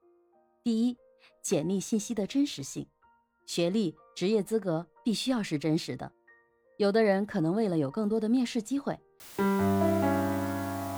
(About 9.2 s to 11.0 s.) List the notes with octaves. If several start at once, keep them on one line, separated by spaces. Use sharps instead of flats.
G3
G2
E4
C#4